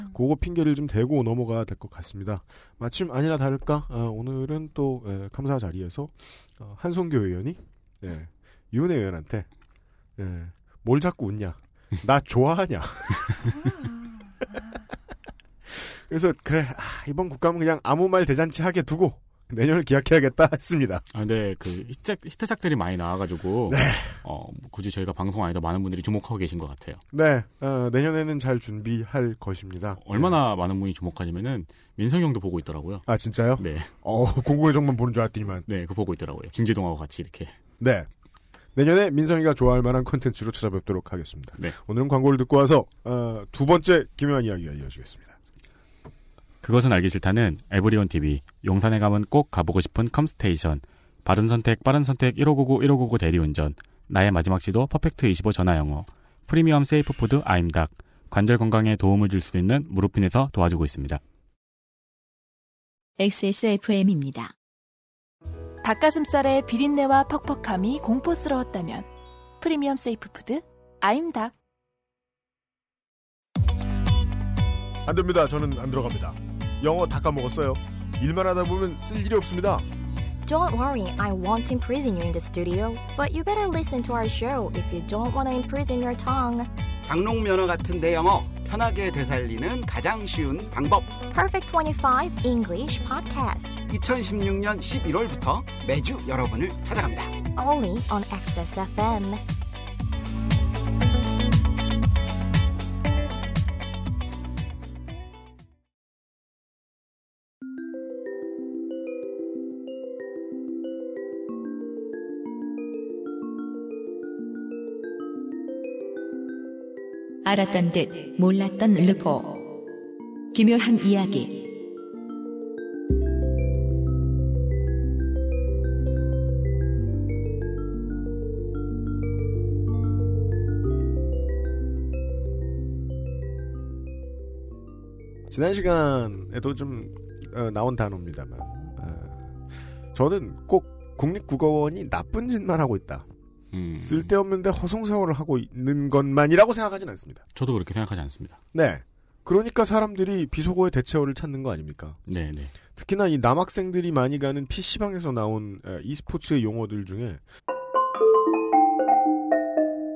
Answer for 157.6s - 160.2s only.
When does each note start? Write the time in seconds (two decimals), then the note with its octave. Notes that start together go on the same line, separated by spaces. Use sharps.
157.68 C5 B5
157.94 C5 C6
158.15 D#6
158.21 A4
158.34 C6
158.47 E4
158.53 A5
158.73 D#4 G5
158.99 C5
159.08 G5
159.12 F#5
159.26 D#4
159.51 C5 E5
159.77 D#4 D#5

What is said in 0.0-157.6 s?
그거 핑계를 좀 대고 넘어가야 될 것 같습니다. 마침 아니나 다를까 어, 오늘은 또 예, 감사 자리에서 어, 한송교 의원이 예, 윤 의원한테 예, 뭘 자꾸 웃냐? 나 좋아하냐? 그래서 그래 아, 이번 국감은 그냥 아무 말 대잔치 하게 두고 내년을 기약해야겠다 했습니다. 아, 근데 그 히트작, 히트작들이 많이 나와가지고 네. 어, 굳이 저희가 방송 안에도 많은 분들이 주목하고 계신 것 같아요. 네, 어, 내년에는 잘 준비할 것입니다. 얼마나 많은 분이 주목하냐면은 민성이 형도 보고 있더라고요. 아 진짜요? 네, 어 공공의 적만 보는 줄 알았더니만. 네, 그 보고 있더라고요. 김재동하고 같이 이렇게. 네. 내년에 민성이가 좋아할 만한 콘텐츠로 찾아뵙도록 하겠습니다. 네. 오늘은 광고를 듣고 와서 어, 두 번째 기묘한 이야기가 이어지겠습니다. 그것은 알기 싫다는 에브리온 TV, 용산에 가면 꼭 가보고 싶은 컴스테이션, 바른 선택, 빠른 선택 1599, 1599 대리운전, 나의 마지막 시도 퍼펙트 25 전화 영어, 프리미엄 safe food 아임닭, 관절 건강에 도움을 줄 수 있는 무릎핀에서 도와주고 있습니다. XSFM입니다. 닭가슴살의 비린내와 퍽퍽함이 공포스러웠다면 프리미엄 safe food 아임닭 안 됩니다. 저는 안 들어갑니다. 영어 다 까먹었어요. 일만 하다 보면 쓸 일이 없습니다. Don't worry, I won't imprison you in the studio, but you better listen to our show if you don't want to imprison your tongue. 장롱 면허 같은 내 영어 편하게 되살리는 가장 쉬운 방법. Perfect 25 English Podcast, 2016년 11월부터 매주 여러분을 찾아갑니다. only on XSFM. 알았던 듯 몰랐던 르포. 기묘한 이야기. 지난 시간에도 좀 어, 나온 단어입니다만 어, 저는 꼭 국립국어원이 나쁜 짓만 하고 있다. 음, 쓸데없는데 허송세월을 하고 있는 것만이라고 생각하진 않습니다. 저도 그렇게 생각하지 않습니다. 네. 그러니까 사람들이 비속어의 대체어를 찾는 거 아닙니까? 네, 네. 특히나 이 남학생들이 많이 가는 PC방에서 나온 에, e스포츠의 용어들 중에